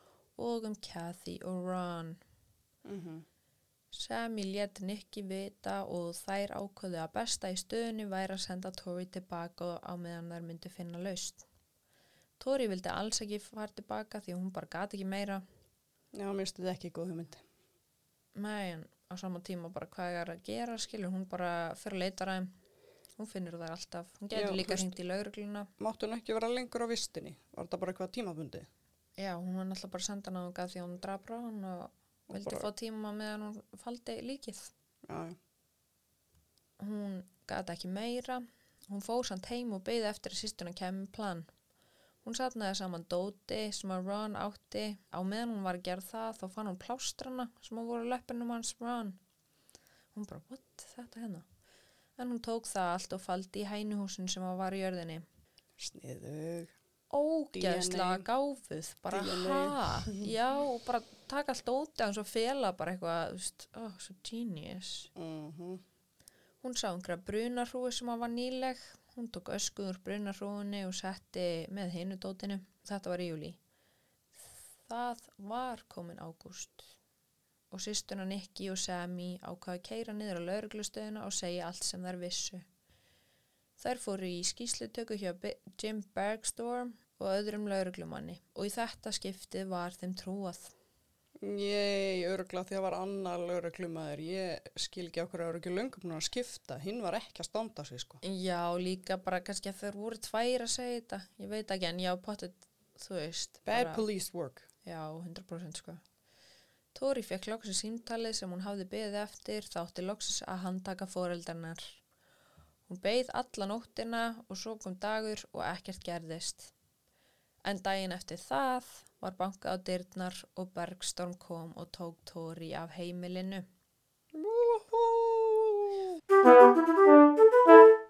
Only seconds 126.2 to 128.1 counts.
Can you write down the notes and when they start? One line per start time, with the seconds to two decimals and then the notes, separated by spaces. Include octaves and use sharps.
126.30 G4
126.45 B3 E4
126.60 G4
126.75 E4
126.86 E4
126.96 G4
127.07 D4
127.37 A4
127.52 B4
127.67 E4 A4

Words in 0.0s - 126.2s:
og um Kathy og Ron. Mhm. Sammy let Nicky vita og þær ákvöðu að besta í stöðunni væri að senda Tori tilbaka á meðan þær myndi finna laust. Tori vildi alls ekki fara tilbaka því hún bara gati ekki meira. Já, mér finnst þetta ekki góð hugmynd. Nei, en á sama tíma bara hvað er að gera, skilur, hún bara fyrir að leita ræðum. Hún finnur þær alltaf. Hún Já, getur þú líka hringt í laurugluna. Máttu hún ekki vera lengur á vistinni? Var þetta bara eitthvað tímabundi? Já, hún var náttúrulega bara að senda hana því hún draf frá hann og Og vildi bara- fá tíma meðan hún faldi líkið. Já, já. hún gata ekki meira hún fór samt heim og beigði eftir að sýstuna kemur plan hún satnaði saman dóti sem að Ron átti á meðan hún var að gera það þá fann hún plástrana sem að voru á löppinum hans Ron hún bara, what, þetta hérna en hún tók það allt og faldi í hænuhúsin sem að var í jörðinni Sniðug. ógeðslega DNA. gáfuð bara ha, já og bara taka allt dóti hans og fela bara eitthvað, þú veist, oh, so genius Mhm. Hún sá einhverja brunarhrúi sem að var nýleg Hún tók öskuður brunarhróunni og setti með hinudótinu. Þetta var í júli. Það var komin ágúst og sýstuna Nikki og Sammy ákvaði að keira niður á lauruglustöðuna og segja allt sem þær vissu. Þær fóru í skýslutöku hjá Jim Bergstorm og öðrum lauruglumanni og í þetta skiptið var þeim trúað. Ég, örgla því að var annar lögreglumæður, ég skil ekki okkur að ekki löngum að skipta, hinn var ekki að standa sig sko. Já, líka bara kannski að þeir voru tvær að segja þetta. Ég veit ekki en já, potið, þú veist. Bad bara- police work. Já, 100% sko. Tóri fekk loksins símtalið sem hún hafði beðið eftir þátti loksins að handtaka foreldarnar. Hún beið alla nóttina og svo kom dagur og ekkert gerðist. En daginn eftir það var bankað á dyrnar og Bergstorm kom og tók Tóri af heimilinu. Woohoo!